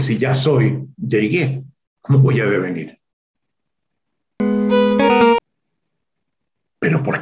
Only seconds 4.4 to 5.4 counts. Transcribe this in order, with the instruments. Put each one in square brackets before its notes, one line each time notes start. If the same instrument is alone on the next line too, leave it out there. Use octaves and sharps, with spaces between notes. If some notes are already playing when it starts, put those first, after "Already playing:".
Already playing: [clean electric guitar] G#3 B3
[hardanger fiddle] B4
[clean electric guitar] C#4 [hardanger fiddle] A#4
[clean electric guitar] B3
A#3